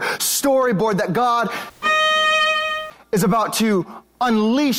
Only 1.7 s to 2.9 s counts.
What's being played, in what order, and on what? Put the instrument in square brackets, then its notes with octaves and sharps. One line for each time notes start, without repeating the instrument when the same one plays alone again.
[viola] D#5